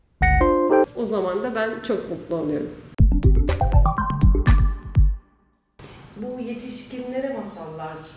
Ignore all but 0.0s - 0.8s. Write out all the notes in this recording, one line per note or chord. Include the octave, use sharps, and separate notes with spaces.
G1 C#2 F#5 A#6 C#7
D4 F4 C5 C6
D#4 G4 A4 C5 G5